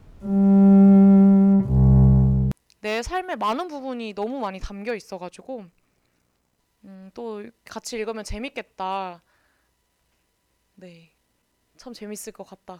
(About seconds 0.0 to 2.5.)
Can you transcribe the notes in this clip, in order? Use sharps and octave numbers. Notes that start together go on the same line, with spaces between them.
G3
C2